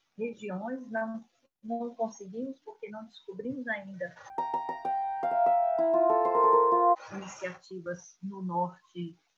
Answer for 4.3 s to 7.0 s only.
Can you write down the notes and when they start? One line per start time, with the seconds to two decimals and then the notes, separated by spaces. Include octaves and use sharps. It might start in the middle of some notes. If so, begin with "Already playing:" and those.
Already playing: G5
4.38 A#5
4.54 A#5
4.69 A#5
4.85 G5
5.23 F5
5.31 E5
5.46 E5
5.78 E4
5.93 F4
6.09 A4
6.25 C5
6.35 A#4
6.44 A4
6.53 A#4
6.72 F4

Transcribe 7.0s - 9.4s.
iniciativas no norte,